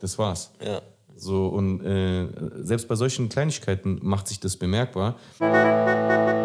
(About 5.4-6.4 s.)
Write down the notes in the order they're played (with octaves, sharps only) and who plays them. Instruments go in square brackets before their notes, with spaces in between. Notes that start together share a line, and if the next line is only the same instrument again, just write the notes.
[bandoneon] A2 E3 E4
F#4
E4
F#4
F#4
F#4